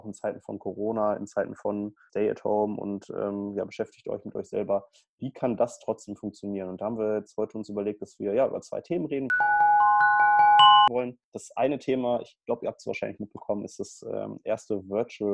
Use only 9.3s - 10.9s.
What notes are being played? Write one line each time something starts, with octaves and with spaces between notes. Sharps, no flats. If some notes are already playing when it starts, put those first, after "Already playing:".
Already playing: F#6
G#5
G#5
C6
F#6
G#5
G#5
C6 F#7